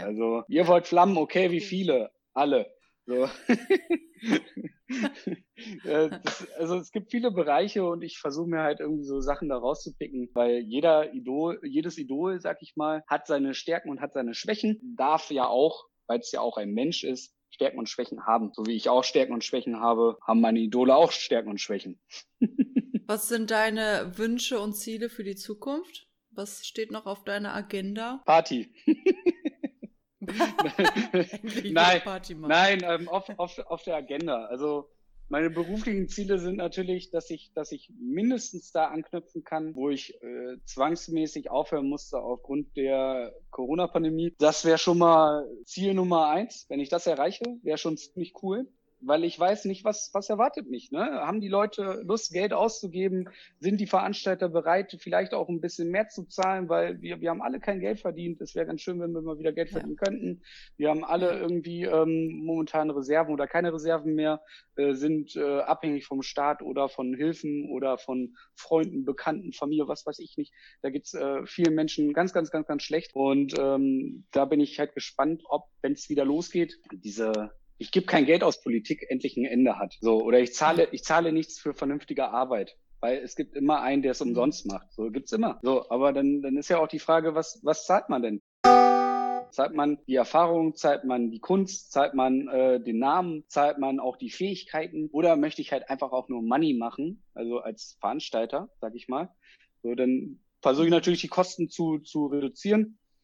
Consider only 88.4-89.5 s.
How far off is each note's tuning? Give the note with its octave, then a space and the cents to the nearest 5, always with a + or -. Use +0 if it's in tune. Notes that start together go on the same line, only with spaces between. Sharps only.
B3 +0 G4 +0 D#6 -45